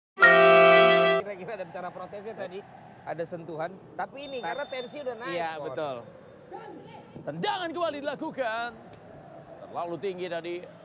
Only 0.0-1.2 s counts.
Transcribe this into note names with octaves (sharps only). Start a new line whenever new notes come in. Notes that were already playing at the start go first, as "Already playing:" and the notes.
F3 G4 E5 F6 A#6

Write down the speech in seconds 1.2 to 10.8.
kira-kira dan cara protesnya tadi ada sentuhan. Tapi ini karena tensi udah naik. Iya, betul. Tendangan kembali dilakukan. Terlalu tinggi tadi.